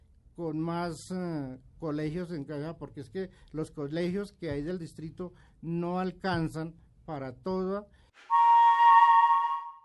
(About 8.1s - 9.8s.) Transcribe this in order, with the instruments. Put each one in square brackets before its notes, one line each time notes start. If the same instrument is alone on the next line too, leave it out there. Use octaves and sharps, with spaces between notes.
[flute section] A#5 C#6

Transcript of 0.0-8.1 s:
con más eh, colegios en casa, porque es que los colegios que hay del distrito no alcanzan para todo